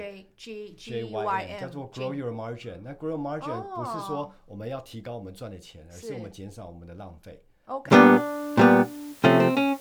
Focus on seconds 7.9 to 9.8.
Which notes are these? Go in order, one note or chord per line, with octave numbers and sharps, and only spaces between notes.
A#2 G3 B3 D4
A#2 G3 B3
C3 F3 A3 C#4
C4
C#4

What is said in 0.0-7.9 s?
G G G Y M 叫做 Grow Your Margin。那 Grow Margin 不是说我们要提高我们赚的钱，而是我们减少我们的浪费。OK。